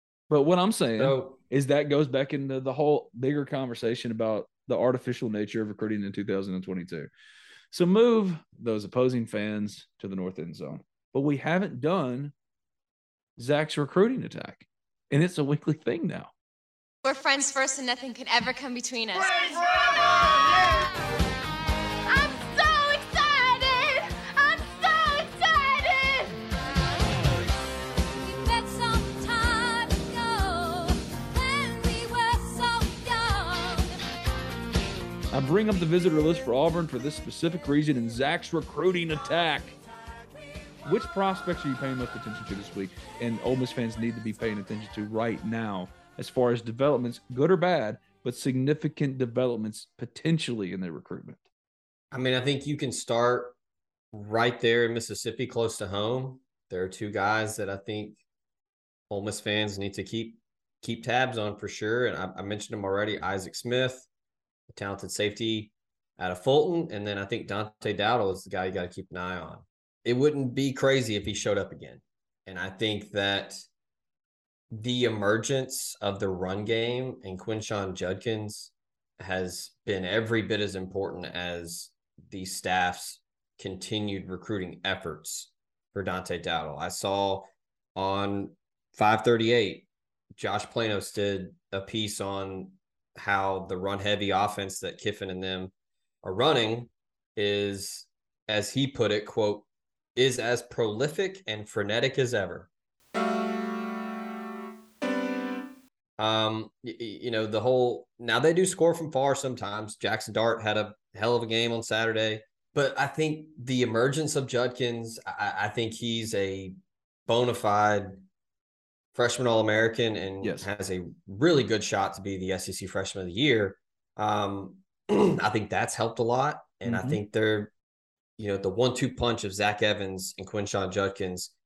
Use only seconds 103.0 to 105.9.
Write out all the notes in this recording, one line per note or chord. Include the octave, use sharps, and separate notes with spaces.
G3 A3 F#4 E5 F5
G3 B3 C4 D4 D5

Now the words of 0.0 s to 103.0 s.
But what I'm saying So is that goes back into the whole bigger conversation about the artificial nature of recruiting in 2022. So move those opposing fans to the north end zone. But we haven't done Zach's recruiting attack. And it's a weekly thing now. We're friends first and nothing can ever come between us. I bring up the visitor list for Auburn for this specific reason in Zach's recruiting attack. which prospects are you paying most attention to this week? And Ole Miss fans need to be paying attention to right now, as far as developments, good or bad, but significant developments potentially in their recruitment. I mean, I think you can start right there in Mississippi, close to home. There are two guys that I think Ole Miss fans need to keep keep tabs on for sure. And I, I mentioned them already: Isaac Smith, a talented safety out of Fulton, and then I think Dante Dowdell is the guy you got to keep an eye on. It wouldn't be crazy if he showed up again, and I think that the emergence of the run game and Quinshon Judkins has been every bit as important as the staff's continued recruiting efforts for Dante Dowdell. I saw on 538, Josh Planos did a piece on how the run heavy offense that Kiffin and them are running is, as he put it, quote, is as prolific and frenetic as ever.